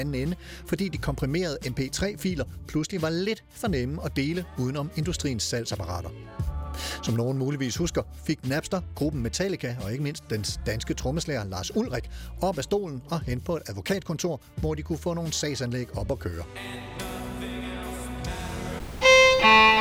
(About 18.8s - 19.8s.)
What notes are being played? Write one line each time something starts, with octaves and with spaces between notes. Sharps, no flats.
C5
A3